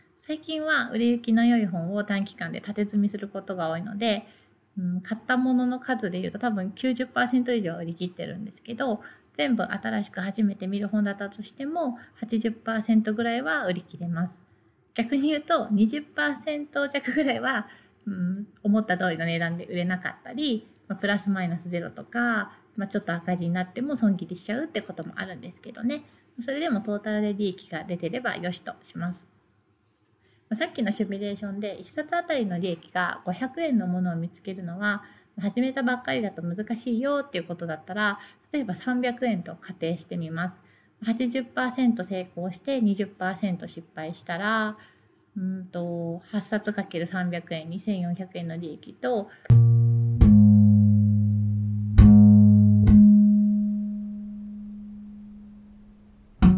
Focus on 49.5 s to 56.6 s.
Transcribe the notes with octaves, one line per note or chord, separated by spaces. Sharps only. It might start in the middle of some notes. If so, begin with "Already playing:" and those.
Already playing: A#2
G#2
G#2
G#3
F#3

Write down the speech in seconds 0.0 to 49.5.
最近は売れ行きの良い本を短期間で縦積みすることが多いので、うん、買ったものの数で言うと多分90%以上売り切ってるんですけど、全部新しく初めて見る本だったとしても80%ぐらいは売り切れます。逆に言うと20%弱ぐらいは、うん、思った通りの値段で売れなかったり、プラスマイナスゼロとかまあ、ちょっと赤字になっても損切りしちゃうってこともあるんですけどねそれでもトータルで利益が出てればよしとします。さっきのシミュレーションで1冊あたりの利益が500円のものを見つけるのは 始めたばっかりだと難しいよっていうことだったら 例えば300円と仮定してみます。80%成功して20%失敗したら うんと8冊 ×300 円2400円の利益と